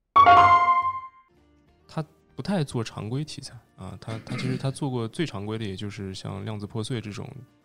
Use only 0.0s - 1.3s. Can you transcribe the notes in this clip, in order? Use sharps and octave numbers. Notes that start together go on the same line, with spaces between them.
C#6
F5
C6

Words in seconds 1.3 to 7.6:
他不太做常规题材啊，他他其实他做过最常规的，也就是像量子破碎这种